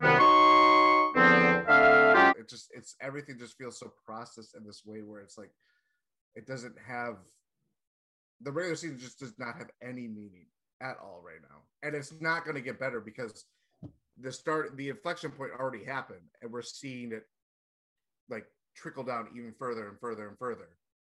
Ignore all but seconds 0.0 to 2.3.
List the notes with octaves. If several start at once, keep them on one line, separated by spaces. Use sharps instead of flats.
C2 F#2 C3 D#3 B3
D#4 F#4 C#5 C6 C#6
E2 D3 F3 B3 C4
D3 A3 C4 E5 F5
F#3 G#3 C#4 F4 G4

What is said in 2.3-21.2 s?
It just it's everything just feels so processed in this way where it's like it doesn't have the regular season just does not have any meaning at all right now. And it's not going to get better because the start the inflection point already happened and we're seeing it like trickle down even further and further and further